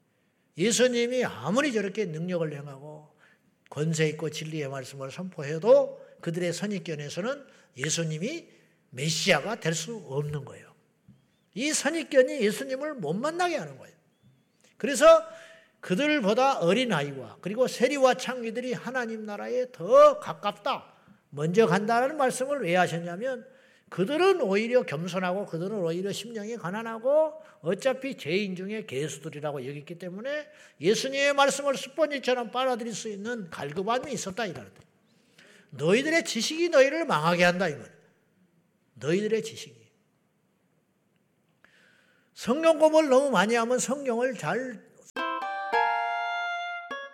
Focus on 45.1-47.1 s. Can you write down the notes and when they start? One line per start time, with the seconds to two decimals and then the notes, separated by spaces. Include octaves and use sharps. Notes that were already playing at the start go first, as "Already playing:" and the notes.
45.16 E4 C5
45.42 D5 G5
45.73 A#4 F5 G#5 A5
46.91 C#5